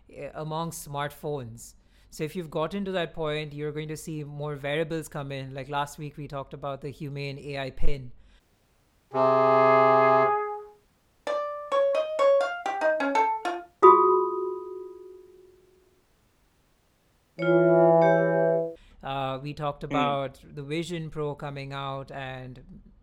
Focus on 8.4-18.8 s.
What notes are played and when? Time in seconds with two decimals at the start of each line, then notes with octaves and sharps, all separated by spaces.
9.13 C3 G#4
11.27 D5
11.72 C#5
11.95 D#5
12.19 C#5
12.41 F5
12.66 G4
12.81 D#4
13.00 C#4
13.15 A4
13.45 F4
13.82 F4 F#4 G#4 B5 D#6
17.39 E3 F4 C#5
18.02 G4 C#5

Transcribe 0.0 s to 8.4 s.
uh, among smartphones. So if you've gotten to that point, you're going to see more variables come in. Like last week, we talked about the Humane AI pin.